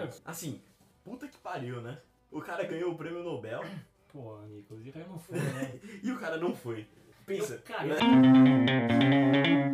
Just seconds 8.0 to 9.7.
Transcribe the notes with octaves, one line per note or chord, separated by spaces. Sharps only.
A#3 C4
C3
C3
C3
C#3
C3
A#2
C3
A#2
A#2 C#4
C3
C#3
C3
C#3
E3
C#3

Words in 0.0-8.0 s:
rápido? Assim, puta que pariu, né? O cara ganhou o prêmio Nobel Pô, Nicolas, e o cara não foi, né? e o cara não foi. Pensa. Eu, cara, né?